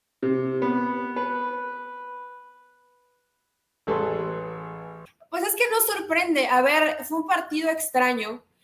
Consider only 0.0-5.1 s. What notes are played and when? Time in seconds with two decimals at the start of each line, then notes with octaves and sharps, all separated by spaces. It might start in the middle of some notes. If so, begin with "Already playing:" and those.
0.22 C3
0.62 B3
1.16 B4
3.87 A1 G#4 A4 B4 C6